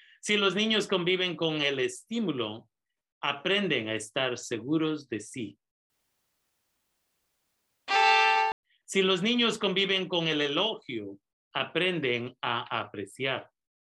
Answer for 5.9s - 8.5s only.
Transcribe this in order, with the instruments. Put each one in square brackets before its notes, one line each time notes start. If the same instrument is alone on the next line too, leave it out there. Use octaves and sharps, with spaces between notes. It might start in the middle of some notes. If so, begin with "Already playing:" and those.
[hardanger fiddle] G4 A4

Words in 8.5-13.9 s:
Si los niños conviven con el elogio, aprenden a apreciar.